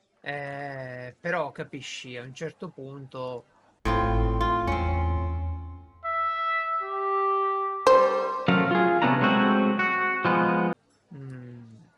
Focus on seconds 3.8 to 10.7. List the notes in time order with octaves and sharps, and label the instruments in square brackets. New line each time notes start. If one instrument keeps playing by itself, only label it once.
[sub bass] G1 [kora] A2 C4 F4
[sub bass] G#1
[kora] F4
[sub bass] E2 [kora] C4 C#4
[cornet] E5
G4
[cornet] G3 [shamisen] C5
[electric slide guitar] F#3 A3 C#4 A#4 F5
F4 G#4
C3 A3 B3 C#4 D4 A#5
F#3 G#3 A3 C4 F#4
F#4
F3 G#3 B3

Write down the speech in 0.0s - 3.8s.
eh, però capisci, a un certo punto.